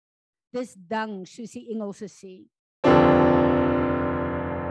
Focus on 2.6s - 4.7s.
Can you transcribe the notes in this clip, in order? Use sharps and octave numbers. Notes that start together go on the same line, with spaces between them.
F1 D#2 D3 F3 C4 D4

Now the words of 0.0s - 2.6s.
dis dang soos die Engelse sê.